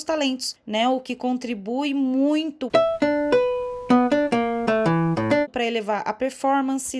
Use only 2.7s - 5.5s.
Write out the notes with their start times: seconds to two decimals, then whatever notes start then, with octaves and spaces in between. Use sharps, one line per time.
2.75 E5
3.02 D4
3.32 B4
3.90 B3
4.12 D4
4.32 A#3
4.68 A3
4.86 E3
5.17 A2
5.31 D4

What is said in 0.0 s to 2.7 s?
talentos, né? O que contribui muito